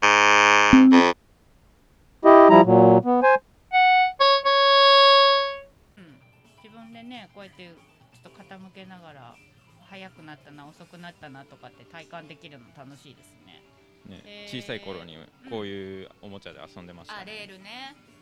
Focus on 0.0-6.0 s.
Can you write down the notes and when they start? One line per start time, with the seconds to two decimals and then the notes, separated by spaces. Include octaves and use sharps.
0.03 G#2
0.73 C4
0.92 F2
2.25 E4 G4 D#5
2.49 F3 G3 E4 A#5
2.65 A#2 F#3
3.05 B3
3.23 C5 G#5
3.73 F#5
4.21 C#5
4.46 C#5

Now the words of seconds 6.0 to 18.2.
分でねこうやってちょっと傾けながら速くなったな遅くなったなとかって体感できるの楽しいですねね小さい頃にこういうおもちゃで遊んでました、あレールね、